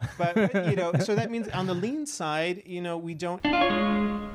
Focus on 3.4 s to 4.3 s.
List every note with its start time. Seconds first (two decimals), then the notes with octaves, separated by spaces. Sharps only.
3.45 D4
3.53 F4
3.61 C#5
3.70 G#3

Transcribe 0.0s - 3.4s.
but but, you know, so that means on the lean side, you know, we don't